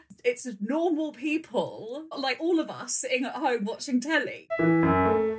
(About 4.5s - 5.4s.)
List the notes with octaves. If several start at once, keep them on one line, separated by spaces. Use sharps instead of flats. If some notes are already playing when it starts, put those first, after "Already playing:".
Already playing: E5
E3
F#2
A3